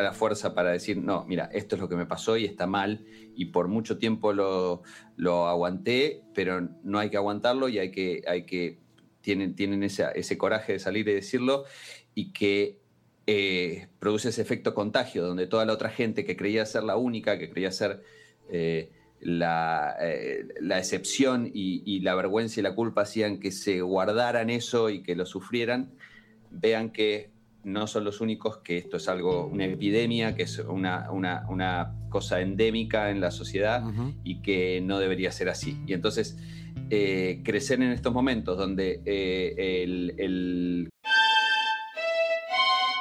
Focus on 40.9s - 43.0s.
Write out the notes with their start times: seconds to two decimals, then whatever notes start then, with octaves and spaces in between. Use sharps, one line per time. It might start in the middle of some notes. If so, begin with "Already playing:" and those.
41.07 A5 G6
41.96 E5
42.52 F#5 C6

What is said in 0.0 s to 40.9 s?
la fuerza para decir, no, mira, esto es lo que me pasó y está mal, y por mucho tiempo lo, aguanté, pero no hay que aguantarlo y hay que, hay que tienen, tienen ese, coraje de salir y decirlo, y que eh, produce ese efecto contagio, donde toda la otra gente que creía ser la única, que creía ser eh, la, excepción y, y la vergüenza y la culpa hacían que se guardaran eso y que lo sufrieran, vean que no son los únicos, que esto es algo, una epidemia, que es una, una, cosa endémica en la sociedad y que no debería ser así. Y entonces, eh, crecer en estos momentos donde, eh, el,